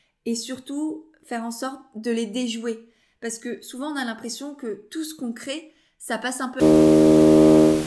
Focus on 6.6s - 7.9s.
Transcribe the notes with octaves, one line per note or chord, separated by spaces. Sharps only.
D#2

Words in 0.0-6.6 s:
et surtout faire en sorte de les déjouer. Parce que souvent on a l'impression que tout ce qu'on crée, ça passe un peu